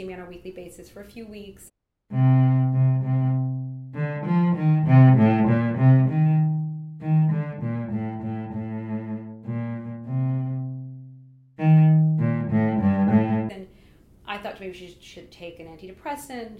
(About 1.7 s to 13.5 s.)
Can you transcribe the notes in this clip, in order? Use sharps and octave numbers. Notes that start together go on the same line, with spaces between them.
C3
C3
C3
D3
F3
D#3
C3
A2
A#2
C3
D#3
D#3
D3
A#2
A2
A2
A2
A#2
C3
D#3
A#2
A2
G2
A2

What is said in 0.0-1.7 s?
me on a weekly basis for a few weeks.